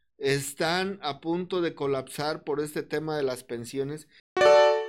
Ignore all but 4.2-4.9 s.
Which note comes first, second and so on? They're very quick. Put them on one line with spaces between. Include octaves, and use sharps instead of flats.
F#4 D5 A4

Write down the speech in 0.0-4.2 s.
están a punto de colapsar por este tema de las pensiones